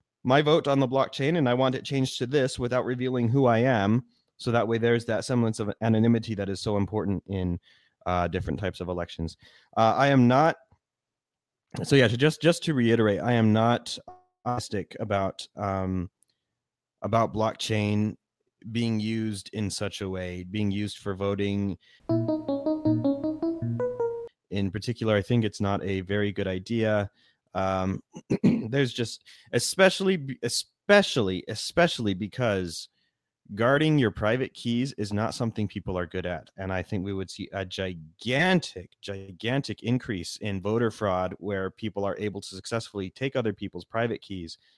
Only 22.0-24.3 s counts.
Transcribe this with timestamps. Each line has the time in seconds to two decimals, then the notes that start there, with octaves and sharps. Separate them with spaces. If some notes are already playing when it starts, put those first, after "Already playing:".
22.09 A#2 E4
22.28 D#4
22.48 C#4
22.66 D#4
22.85 A#2 D#4
23.04 C#4
23.24 D#4
23.43 E4
23.62 A#2
23.80 B4
24.00 A#4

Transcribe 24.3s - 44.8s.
in particular, I think it's not a very good idea. Um, there's just, especially, especially, especially because guarding your private keys is not something people are good at. And I think we would see a gigantic, gigantic increase in voter fraud where people are able to successfully take other people's private keys